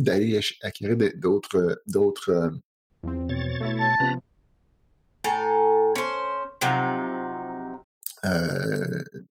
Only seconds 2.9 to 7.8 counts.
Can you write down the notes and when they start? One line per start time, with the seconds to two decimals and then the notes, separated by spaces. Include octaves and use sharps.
3.03 E2 F3 C4
3.29 B2 C#5 A6
3.61 A3 E4 E5
3.80 A5
4.00 C3 F3 B3 C#4 B4 A#5
5.24 A2 A4 G#5 A#5
5.95 C#4 C5
6.61 C3 F3 F#3 D#4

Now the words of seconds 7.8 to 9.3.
euh,